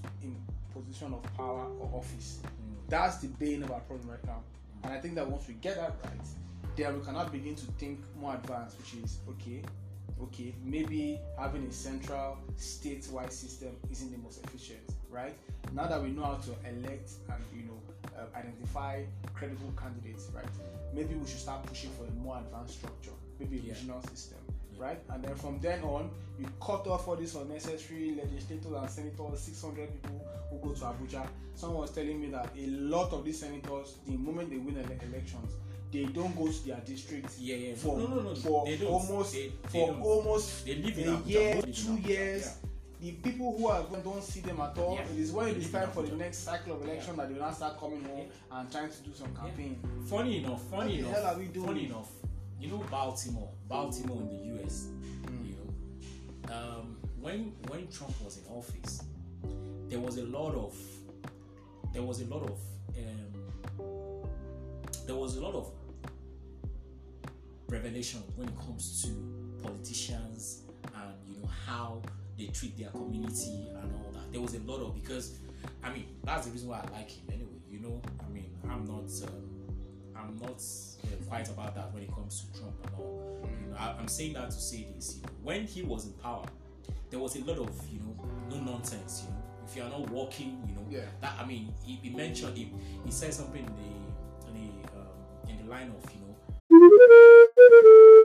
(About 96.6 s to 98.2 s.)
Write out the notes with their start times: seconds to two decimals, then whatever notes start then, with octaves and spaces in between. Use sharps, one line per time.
96.71 E4
96.80 F4
96.90 G#4
96.98 B4
97.08 A#4
97.58 B4
97.70 A#4
97.83 A4